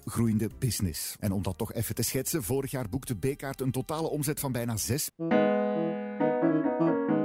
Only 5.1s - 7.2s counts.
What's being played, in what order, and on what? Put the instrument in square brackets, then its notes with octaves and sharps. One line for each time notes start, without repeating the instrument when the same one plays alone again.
[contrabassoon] E3
[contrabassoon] D#3 [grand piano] G#3 B3
[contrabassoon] E3
[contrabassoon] D#3 [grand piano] B3 D#4
[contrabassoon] E3 [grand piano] C#4 E4
[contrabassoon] D#3
[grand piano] B3 D#4
[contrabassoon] E3
[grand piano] A#3 C#4
[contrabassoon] D#3 [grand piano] G#3 B3